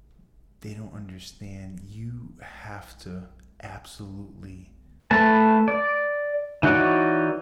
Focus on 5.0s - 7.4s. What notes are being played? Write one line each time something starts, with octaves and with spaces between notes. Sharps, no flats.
A3 B4 A5
D5
E3 D#4 F#4 C#5 D5